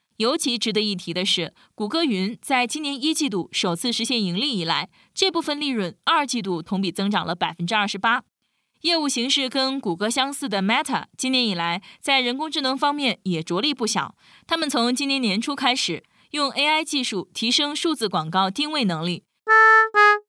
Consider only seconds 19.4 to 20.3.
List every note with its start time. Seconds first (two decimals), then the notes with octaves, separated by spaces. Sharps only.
19.49 A4
19.95 G#4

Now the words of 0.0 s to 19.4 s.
尤其值得一提的是，谷歌云在今年一季度首次实现盈利以来，这部分利润二季度同比增长了百分之二十八。业务形式跟谷歌相似的 Meta，今年以来在人工智能方面也着力不小。他们从今年年初开始，用 AI 技术提升数字广告定位能力。